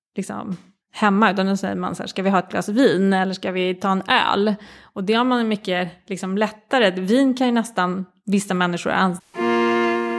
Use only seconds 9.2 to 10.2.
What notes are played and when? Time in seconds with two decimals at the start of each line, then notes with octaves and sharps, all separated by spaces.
9.38 A#3 F4